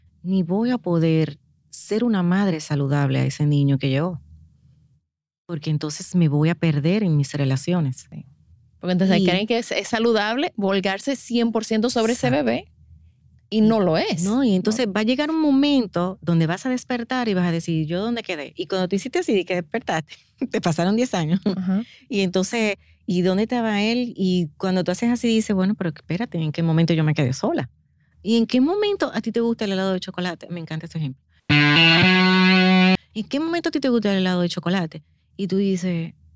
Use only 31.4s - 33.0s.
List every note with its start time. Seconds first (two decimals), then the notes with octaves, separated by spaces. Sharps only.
31.51 D3
31.76 E3
31.97 F3
32.03 F#3